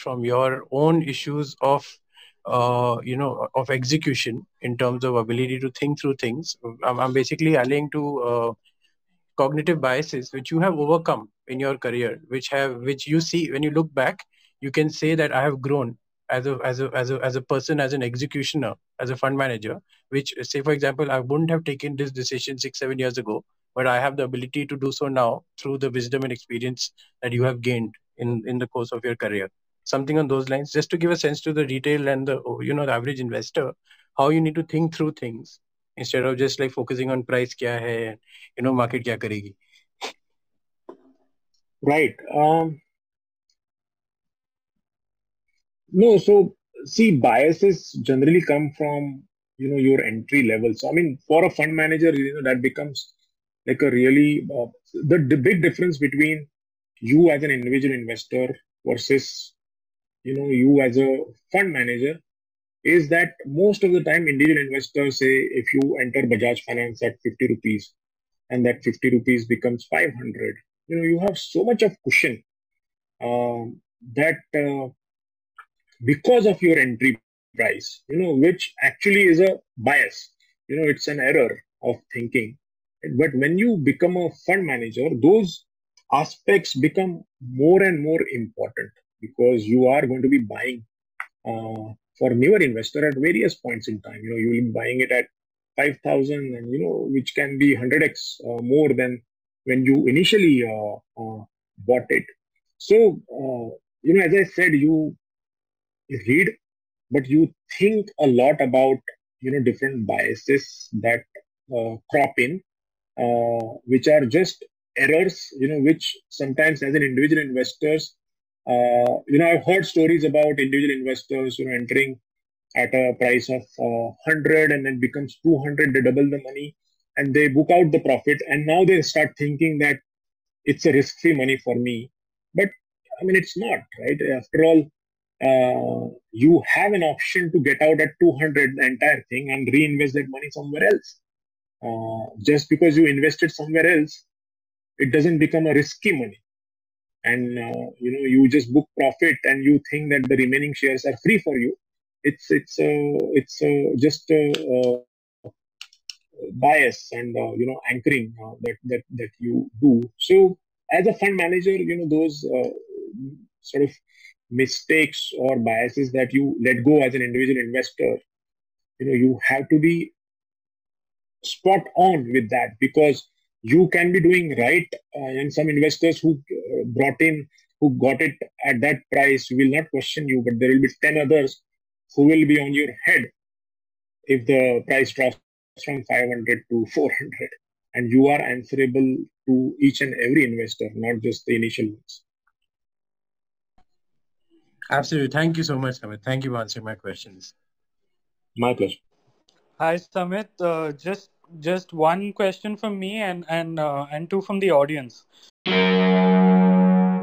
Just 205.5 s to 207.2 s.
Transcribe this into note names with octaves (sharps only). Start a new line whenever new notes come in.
F#3 A#4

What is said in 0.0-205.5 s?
From your own issues of uh, you know of execution in terms of ability to think through things. I'm, I'm basically allying to uh, cognitive biases which you have overcome in your career, which have which you see when you look back, you can say that I have grown as a as a as a as a person as an executioner as a fund manager which say for example i wouldn't have taken this decision 6 7 years ago but i have the ability to do so now through the wisdom and experience that you have gained in in the course of your career. Something on those lines just to give a sense to the retail and the you know the average investor how you need to think through things instead of just like focusing on price kya hai you know market kya karegi right um no, so see, biases generally come from you know your entry level. So I mean, for a fund manager, you know that becomes like a really uh, the, the big difference between you as an individual investor versus you know you as a fund manager is that most of the time individual investors say if you enter Bajaj Finance at 50 rupees and that 50 rupees becomes 500 you know you have so much of cushion um, that uh, because of your entry price you know which actually is a bias you know it's an error of thinking. But when you become a fund manager those aspects become more and more important because you are going to be buying uh, for newer investor at various points in time. You know you will be buying it at 5000 and you know which can be 100x uh, more than when you initially uh, uh, bought it. So uh, you know as i said you read but you think a lot about you know different biases that uh, crop in uh, which are just errors you know which sometimes as an individual investors uh, you know i've heard stories about individual investors you know entering at a price of uh, 100 and then becomes 200 they double the money and they book out the profit and now they start thinking that it's a risk free money for me. But i mean it's not right? After all uh, you have an option to get out at 200 the entire thing and reinvest that money somewhere else. Uh, just because you invested somewhere else it doesn't become a risky money and uh, you know you just book profit and you think that the remaining shares are free for you. It's it's uh, it's uh, just uh, bias and uh, you know anchoring uh, that that that you do. So as a fund manager you know those uh, sort of mistakes or biases that you let go as an individual investor you know you have to be spot on with that because you can be doing right uh, and some investors who uh, brought in who got it at that price will not question you but there will be 10 others who will be on your head if the price drops from 500 to 400 and you are answerable to each and every investor not just the initial ones. Absolutely. Thank you so much Samit. thank you for answering my questions. My pleasure. Hi, Samit. Uh, just just one question from me and and uh, and two from the audience.